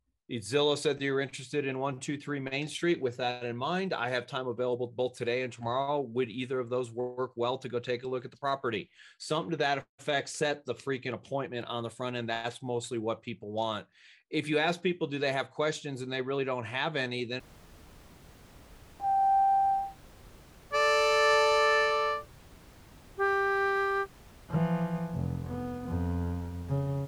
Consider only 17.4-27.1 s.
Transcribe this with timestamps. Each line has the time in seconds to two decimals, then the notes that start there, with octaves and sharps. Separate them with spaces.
19.03 G5
20.73 A4 D5
23.18 G4
24.49 E3 F3
25.13 F1
25.48 B3
25.88 F2
26.69 C#3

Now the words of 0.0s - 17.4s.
Zillow said that you're interested in 123 Main Street. With that in mind, I have time available both today and tomorrow. Would either of those work well to go take a look at the property? Something to that effect, set the freaking appointment on the front end. That's mostly what people want if you ask people, do they have questions and they really don't have any, then